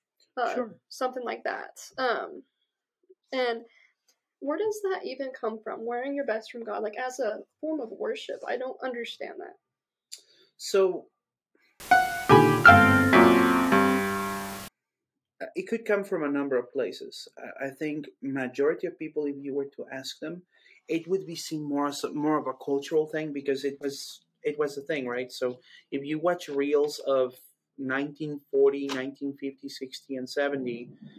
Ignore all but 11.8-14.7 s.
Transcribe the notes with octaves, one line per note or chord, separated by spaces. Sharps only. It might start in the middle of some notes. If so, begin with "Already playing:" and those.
F5 F#5
A#2 D3 D#3 G4 G#5 B5
G1 G#2 C4 A4 F5 G5 E6 F6
F#2 A#2 C#6 D6 B6
G2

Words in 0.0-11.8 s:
uh, sure. something like that. Um, and where does that even come from? Wearing your best from God, like as a form of worship? I don't understand that. So